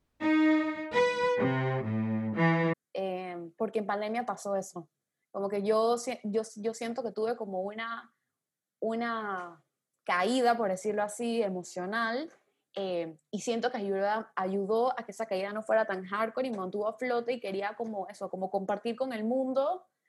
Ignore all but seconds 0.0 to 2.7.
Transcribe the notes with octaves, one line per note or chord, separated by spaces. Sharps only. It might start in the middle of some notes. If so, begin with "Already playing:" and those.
D#4
B4
C3
A2
E3